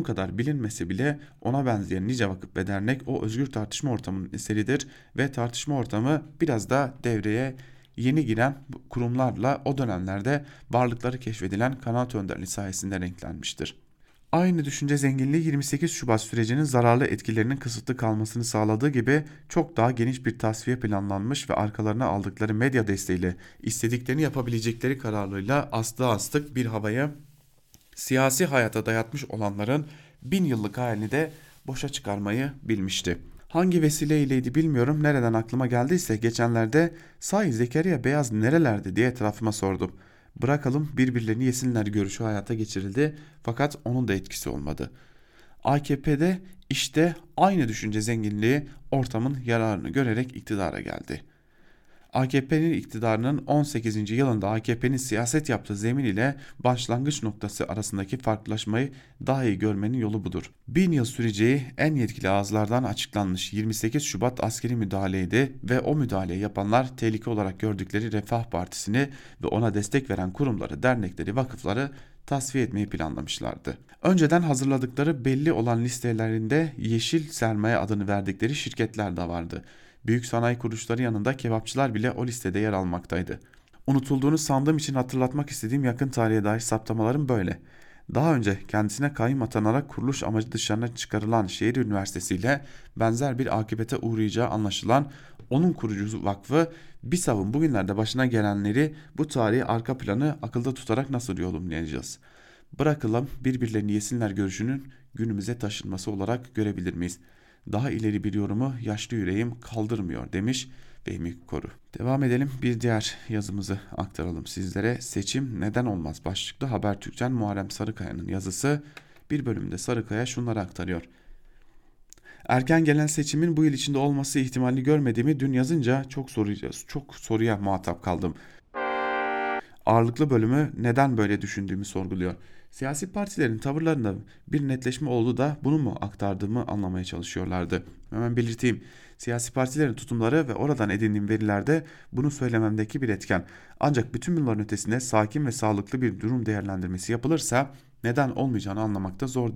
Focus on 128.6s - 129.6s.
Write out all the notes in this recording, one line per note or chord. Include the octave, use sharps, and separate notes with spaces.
A#3 D4 G4 C5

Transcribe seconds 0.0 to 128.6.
kadar bilinmese bile ona benzeyen nice vakıf ve dernek o özgür tartışma ortamının eseridir ve tartışma ortamı biraz da devreye yeni giren kurumlarla o dönemlerde varlıkları keşfedilen kanaat önderliği sayesinde renklenmiştir. Aynı düşünce zenginliği 28 Şubat sürecinin zararlı etkilerinin kısıtlı kalmasını sağladığı gibi çok daha geniş bir tasfiye planlanmış ve arkalarına aldıkları medya desteğiyle istediklerini yapabilecekleri kararlılığıyla aslı astık bir havaya siyasi hayata dayatmış olanların bin yıllık halini de boşa çıkarmayı bilmişti. Hangi vesileyleydi bilmiyorum nereden aklıma geldiyse geçenlerde sahi Zekeriya Beyaz nerelerde diye etrafıma sordum. Bırakalım birbirlerini yesinler görüşü hayata geçirildi fakat onun da etkisi olmadı. AKP'de işte aynı düşünce zenginliği ortamın yararını görerek iktidara geldi. AKP'nin iktidarının 18. yılında AKP'nin siyaset yaptığı zemin ile başlangıç noktası arasındaki farklılaşmayı daha iyi görmenin yolu budur. Bin yıl süreceği en yetkili ağızlardan açıklanmış 28 Şubat askeri müdahaleydi ve o müdahale yapanlar tehlike olarak gördükleri Refah Partisi'ni ve ona destek veren kurumları, dernekleri, vakıfları tasfiye etmeyi planlamışlardı. Önceden hazırladıkları belli olan listelerinde Yeşil Sermaye adını verdikleri şirketler de vardı büyük sanayi kuruluşları yanında kebapçılar bile o listede yer almaktaydı. Unutulduğunu sandığım için hatırlatmak istediğim yakın tarihe dair saptamalarım böyle. Daha önce kendisine kayyum atanarak kuruluş amacı dışarına çıkarılan şehir üniversitesi ile benzer bir akibete uğrayacağı anlaşılan onun kurucusu vakfı BİSAV'ın bugünlerde başına gelenleri bu tarihi arka planı akılda tutarak nasıl yorumlayacağız? Bırakalım birbirlerini yesinler görüşünün günümüze taşınması olarak görebilir miyiz?'' Daha ileri bir yorumu yaşlı yüreğim kaldırmıyor demiş Fehmi Koru. Devam edelim bir diğer yazımızı aktaralım sizlere. Seçim neden olmaz başlıklı Habertürk'ten Muharrem Sarıkaya'nın yazısı bir bölümde Sarıkaya şunları aktarıyor. Erken gelen seçimin bu yıl içinde olması ihtimali görmediğimi dün yazınca çok soruya, çok soruya muhatap kaldım.